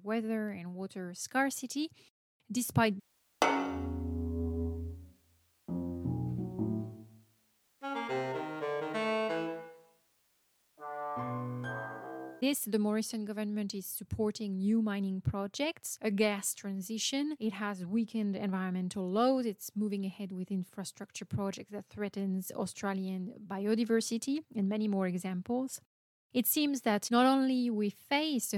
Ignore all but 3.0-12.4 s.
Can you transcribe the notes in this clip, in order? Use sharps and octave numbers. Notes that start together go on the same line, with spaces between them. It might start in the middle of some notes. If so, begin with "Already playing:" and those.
C#3 F#3
E2
F2
B1
F#3
A2
C#4
A#3
C3
D#3
D3
D#3
A3
E3
D3 D4
B2 C6
F#2 A2 G6
C2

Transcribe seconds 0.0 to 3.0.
weather, and water scarcity, Despite